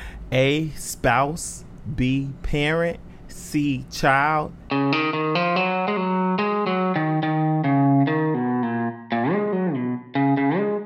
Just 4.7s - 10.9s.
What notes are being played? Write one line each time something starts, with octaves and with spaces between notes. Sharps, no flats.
C#3
D#3
D#3
F3
F#3
G#3
F#3
G#3
F#3
D#3
D#3
C#3
D#3
B2
A#2
A#2
G#3
F#3
B2
C#3
C#3
G#3